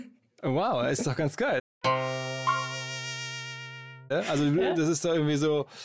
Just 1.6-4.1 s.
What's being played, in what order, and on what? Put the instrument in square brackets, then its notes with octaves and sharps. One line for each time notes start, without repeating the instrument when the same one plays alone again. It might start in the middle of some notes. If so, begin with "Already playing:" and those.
[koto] C3 [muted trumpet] A#4 [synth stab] C6
[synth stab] C6 C#6 F6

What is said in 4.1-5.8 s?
Ne? Also ja? das ist doch irgendwie so